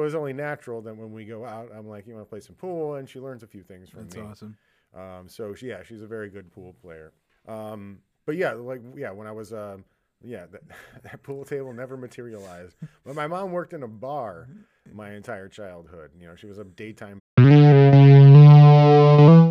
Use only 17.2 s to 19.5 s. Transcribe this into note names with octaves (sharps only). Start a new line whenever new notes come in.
B2
C#3
D3
C#3
C#3
D3
D3
E3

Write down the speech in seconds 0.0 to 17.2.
was only natural that when we go out, I'm like, you want to play some pool? And she learns a few things from That's me. That's awesome. Um, so she, yeah, she's a very good pool player. Um, but yeah, like yeah, when I was um, yeah, that, that pool table never materialized. But my mom worked in a bar my entire childhood. You know, she was a daytime